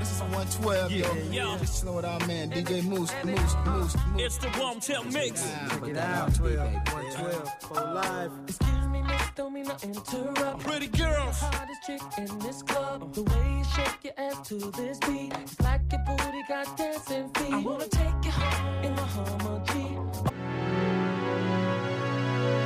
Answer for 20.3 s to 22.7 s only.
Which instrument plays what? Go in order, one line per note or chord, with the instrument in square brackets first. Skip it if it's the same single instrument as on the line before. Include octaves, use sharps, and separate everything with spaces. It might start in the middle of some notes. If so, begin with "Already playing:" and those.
Already playing: [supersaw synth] E2 B2 F#3 C#4 A4
G4
A2 F#3 C#4 B4
C#5
B2 A3 C#4
B4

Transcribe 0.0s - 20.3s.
This is 112, yo. Yeah. Just chilling with our man, DJ Mouss, Mouss, Mouss, Mouss. It's the Wanted Mix. Check it out, 12, 112, for live. Excuse me, miss, don't mean to interrupt. Pretty girls. Hottest chick in this club. The way you shake your ass to this beat. It's like your booty got dancing feet. I wanna take you home in my Hummer G.